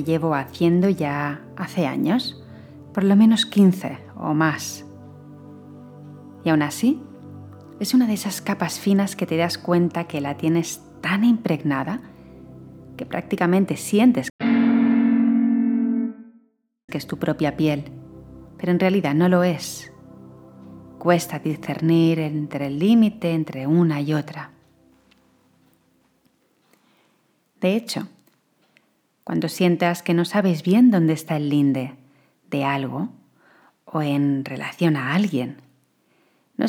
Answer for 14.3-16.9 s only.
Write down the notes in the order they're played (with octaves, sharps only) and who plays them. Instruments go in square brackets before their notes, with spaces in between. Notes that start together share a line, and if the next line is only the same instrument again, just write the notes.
[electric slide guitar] A3 A#3 C#4